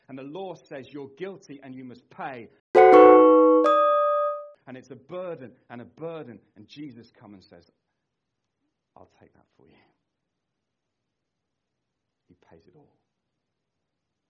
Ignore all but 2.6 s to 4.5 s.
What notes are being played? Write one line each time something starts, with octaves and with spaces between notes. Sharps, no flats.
F#4 A4 C5 F#5 C#7
D#4 B4 C#6
D5 D#6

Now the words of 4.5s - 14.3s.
And it's a burden and a burden. And Jesus comes and says, I'll take that for you. He pays it all.